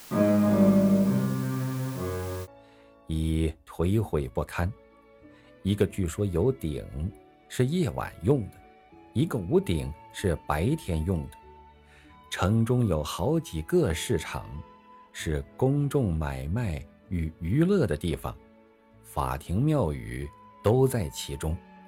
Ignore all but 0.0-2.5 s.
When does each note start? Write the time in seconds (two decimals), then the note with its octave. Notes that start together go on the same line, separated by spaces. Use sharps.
0.11 G#2 G#3
0.48 G#1 G3
1.06 C3
1.97 F#2